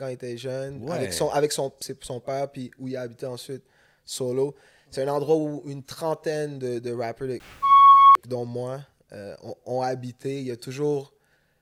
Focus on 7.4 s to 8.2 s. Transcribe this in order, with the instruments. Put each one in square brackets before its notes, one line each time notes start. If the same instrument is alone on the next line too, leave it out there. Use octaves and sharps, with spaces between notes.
[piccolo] C#6